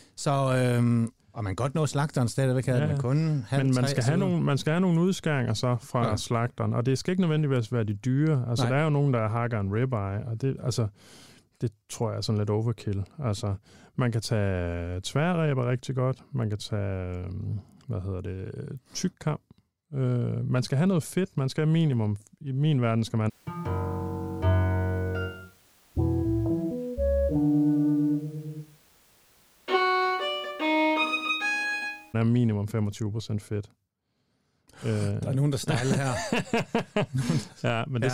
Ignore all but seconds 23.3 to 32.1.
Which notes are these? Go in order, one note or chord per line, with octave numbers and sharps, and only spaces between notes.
F3
F#1
F#2
F5
F2 B2 E3 E4
C2 A2
E3 F#3
B3
C#2 C#5
D3 D#3 D4
F#4
D5
D#4
D#6
G#5